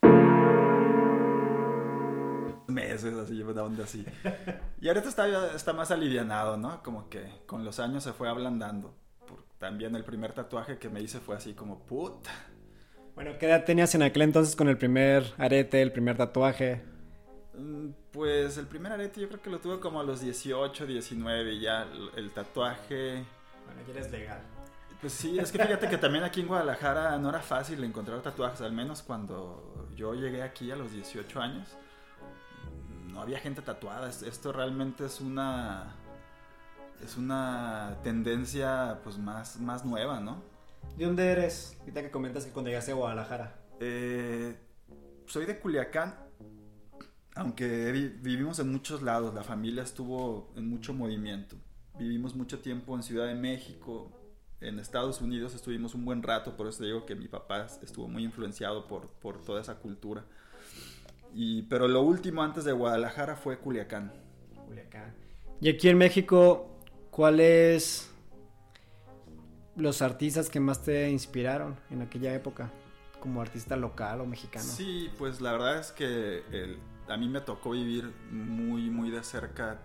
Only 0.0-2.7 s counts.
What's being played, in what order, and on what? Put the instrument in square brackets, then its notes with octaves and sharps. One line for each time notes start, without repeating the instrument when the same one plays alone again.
[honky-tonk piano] C#3 F3 A3 A#3